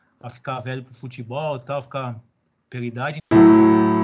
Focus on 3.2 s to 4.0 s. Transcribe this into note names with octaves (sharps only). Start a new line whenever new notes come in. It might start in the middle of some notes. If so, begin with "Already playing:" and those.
A2 F#3 E4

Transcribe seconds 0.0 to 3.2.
a, ficar velho pro futebol e tal, ficar pela idade.